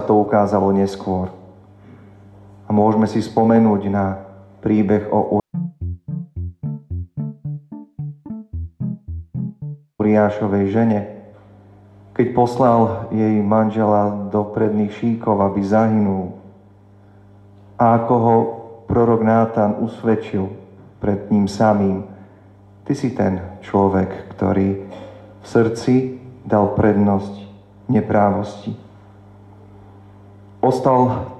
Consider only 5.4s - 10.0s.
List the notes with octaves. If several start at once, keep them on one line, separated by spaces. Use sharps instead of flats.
D3 F3
F2
D3 F3
F2
D3 A3
F2
D3 A3
D3
A3 D4
D3
D4
A3
E2
C3 F3 G#3
E2
C3 F3 G#3
D3